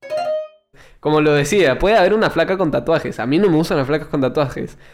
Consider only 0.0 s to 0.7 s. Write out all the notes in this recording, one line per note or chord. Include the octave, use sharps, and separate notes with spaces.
C#5
D#5
F5
D#5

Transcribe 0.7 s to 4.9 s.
Como lo decía, puede haber una flaca con tatuajes. A mí no me gustan las flacas con tatuajes.